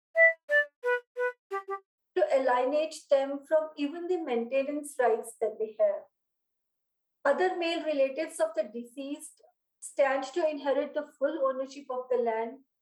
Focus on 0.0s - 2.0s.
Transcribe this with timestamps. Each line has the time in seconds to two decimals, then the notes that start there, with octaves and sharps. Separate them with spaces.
0.16 E5
0.49 D5
0.84 B4
1.17 B4
1.51 G4
1.68 G4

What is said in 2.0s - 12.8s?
to alienate them from even the maintenance rights that they have. Other male relatives of the deceased stand to inherit the full ownership of the land